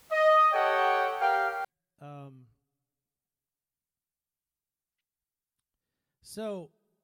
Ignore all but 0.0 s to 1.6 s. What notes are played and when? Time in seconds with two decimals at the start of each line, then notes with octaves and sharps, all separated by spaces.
0.12 D#5
0.53 G4 A4 C#5 F#5 G5
1.20 G4 A#4 F5 G5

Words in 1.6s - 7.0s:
Um, so